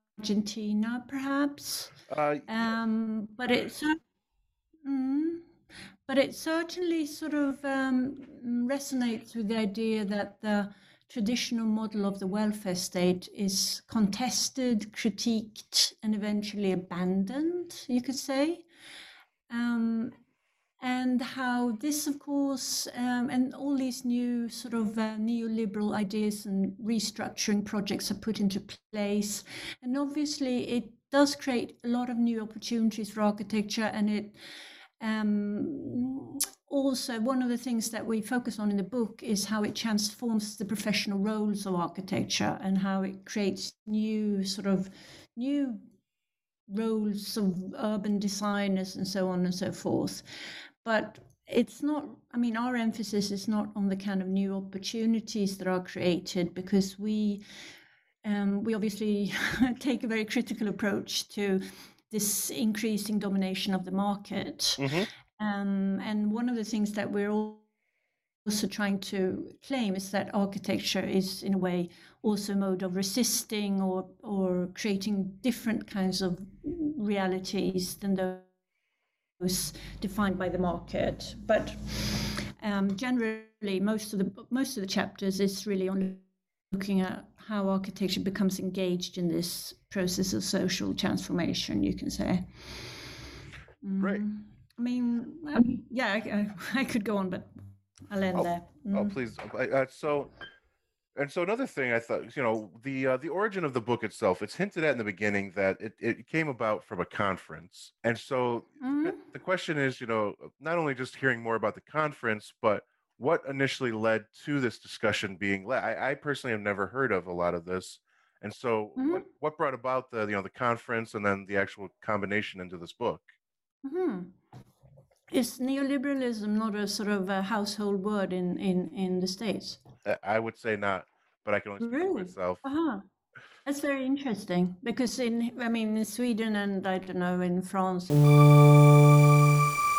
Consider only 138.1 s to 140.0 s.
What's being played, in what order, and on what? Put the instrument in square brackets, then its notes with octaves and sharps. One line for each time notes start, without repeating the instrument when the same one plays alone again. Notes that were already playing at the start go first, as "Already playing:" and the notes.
Already playing: [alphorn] D3
[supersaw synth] D6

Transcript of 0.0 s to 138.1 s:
Argentina, perhaps. Uh, um, but it's mm, but it certainly sort of um, resonates with the idea that the traditional model of the welfare state is contested, critiqued, and eventually abandoned. You could say. Um, and how this, of course, um, and all these new sort of uh, neoliberal ideas and restructuring projects are put into place. And obviously, it does create a lot of new opportunities for architecture, and it um, also one of the things that we focus on in the book is how it transforms the professional roles of architecture and how it creates new sort of new roles of urban designers and so on and so forth. But it's not, I mean, our emphasis is not on the kind of new opportunities that are created because we, um, we obviously take a very critical approach to this increasing domination of the market. Mm-hmm. Um, and one of the things that we're also trying to claim is that architecture is, in a way, also a mode of resisting or or creating different kinds of realities than those defined by the market. But um, generally, most of the most of the chapters is really on looking at how architecture becomes engaged in this process of social transformation. You can say, mm, right. I mean, um, yeah, I, I, could go on, but I'll end oh, there. Oh, mm. Oh, please. Uh, so and so another thing I thought, you know, the uh, the origin of the book itself, it's hinted at in the beginning that it, it came about from a conference. And so mm-hmm. the question is, you know, not only just hearing more about the conference, but what initially led to this discussion being led. I, I personally have never heard of a lot of this. And so mm-hmm. what, what brought about the you know the conference and then the actual combination into this book? Mm-hmm. Is neoliberalism not a sort of a household word in, in, in the States? I would say not, but I can only speak really? for myself. Uh-huh. That's very interesting because in, I mean, in Sweden and I don't know, in France